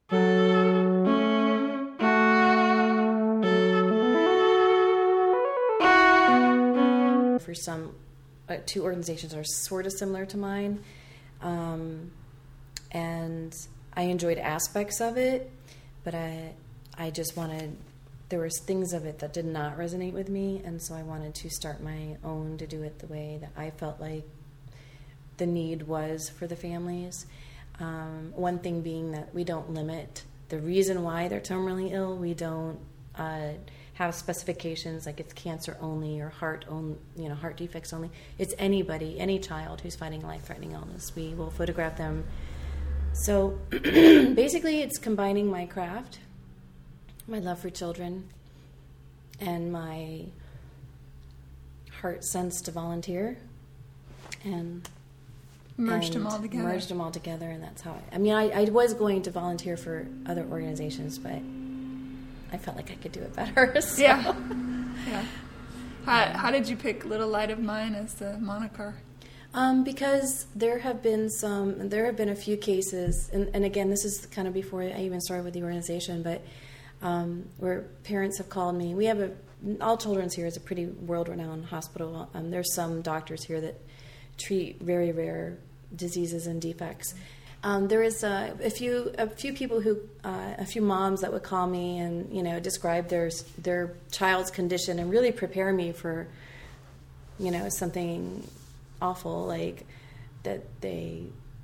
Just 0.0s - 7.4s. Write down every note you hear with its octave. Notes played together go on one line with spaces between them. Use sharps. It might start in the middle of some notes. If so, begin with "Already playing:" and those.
F#3 A4
A3 C#4
A3 F#4
F#3 A4
A3 A4
B3
E4
F#4
B4
C#5
B4
A4
E4 F#4
B3
B3 C#4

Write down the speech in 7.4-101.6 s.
for some uh, two organizations that are sort of similar to mine. Um, and I enjoyed aspects of it, but I I just wanted there was things of it that did not resonate with me, and so I wanted to start my own to do it the way that I felt like the need was for the families. Um, one thing being that we don't limit the reason why they're terminally ill. We don't uh, have specifications like it's cancer only or heart only, you know, heart defects only. It's anybody, any child who's fighting a life-threatening illness. We will photograph them. So basically, it's combining my craft, my love for children, and my heart sense to volunteer, and Merged them all together. Merged them all together, and that's how. I, I mean, I, I was going to volunteer for other organizations, but I felt like I could do it better. so- Yeah. Yeah. How, how did you pick Little Light of Mine as the moniker? Um, because there have been some, there have been a few cases, and, and again, this is kind of before I even started with the organization, but um, where parents have called me. We have a, All Children's here is a pretty world renowned hospital. Um, there's some doctors here that treat very rare diseases and defects. Um, there is uh, a few a few people who uh, a few moms that would call me and you know describe their their child's condition and really prepare me for you know something awful like that they